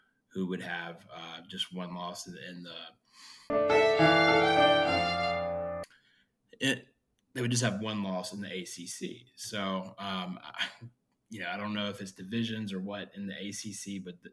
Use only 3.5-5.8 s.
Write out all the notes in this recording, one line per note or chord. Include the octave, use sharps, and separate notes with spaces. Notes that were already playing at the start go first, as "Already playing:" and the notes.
Already playing: A3 D4
A4 E5
E3 F5
A4
G5
D4
F2 F5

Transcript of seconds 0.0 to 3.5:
who would have uh, just one loss in the